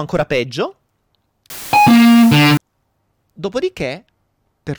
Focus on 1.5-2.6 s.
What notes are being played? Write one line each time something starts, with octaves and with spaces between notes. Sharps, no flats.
G#5
A#3
D3